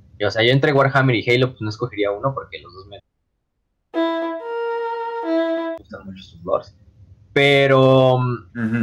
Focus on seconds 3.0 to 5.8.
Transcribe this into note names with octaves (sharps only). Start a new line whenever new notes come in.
E4
A#4
E4